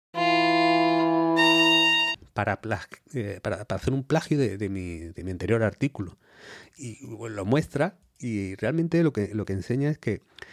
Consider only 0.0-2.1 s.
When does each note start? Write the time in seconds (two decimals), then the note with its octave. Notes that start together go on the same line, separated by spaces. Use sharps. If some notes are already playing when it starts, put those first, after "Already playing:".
0.15 E3 F4
1.37 A#5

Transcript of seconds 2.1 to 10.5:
para, eh, para, hacer un plagio de, mi, de, mi, anterior artículo? Y lo muestra Y realmente lo que, lo que enseña es que